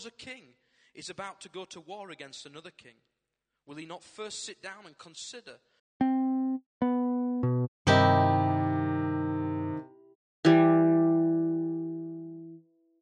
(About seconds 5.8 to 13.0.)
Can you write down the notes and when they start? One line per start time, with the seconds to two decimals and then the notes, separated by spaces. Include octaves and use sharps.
6.01 C4
6.82 B3
7.43 B2
7.87 G2 C3 D#3 E4 G4 D#5
10.45 E3 G3